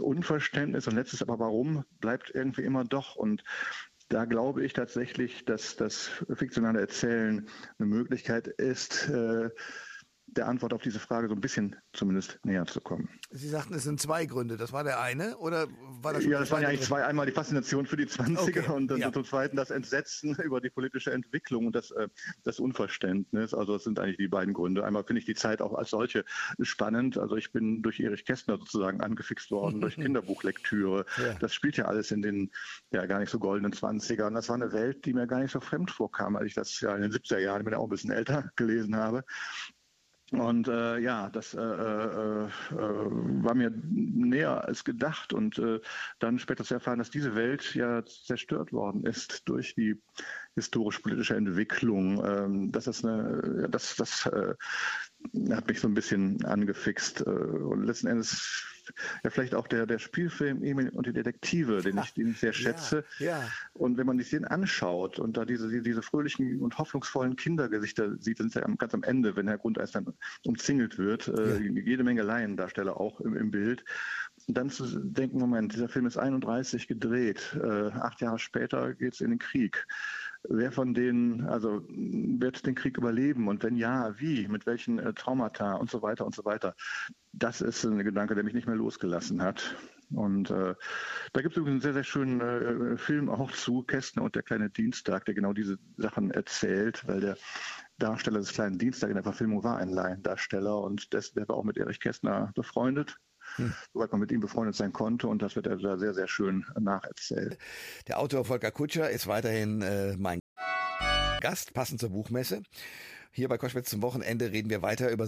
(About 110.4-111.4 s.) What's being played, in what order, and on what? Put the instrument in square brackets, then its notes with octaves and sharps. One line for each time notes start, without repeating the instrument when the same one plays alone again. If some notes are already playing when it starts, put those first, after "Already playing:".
[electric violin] E5 C#6 [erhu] F#5
[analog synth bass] G1 [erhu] D5 [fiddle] F#5 [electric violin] D#6 G#6